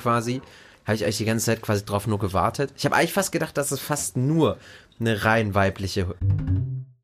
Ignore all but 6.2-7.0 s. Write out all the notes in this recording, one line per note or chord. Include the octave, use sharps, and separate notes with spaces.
G2
D3
C4
F#2
C3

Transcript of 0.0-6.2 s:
quasi. Habe ich eigentlich die ganze Zeit quasi drauf nur gewartet. Ich habe eigentlich fast gedacht, dass es fast nur eine rein weibliche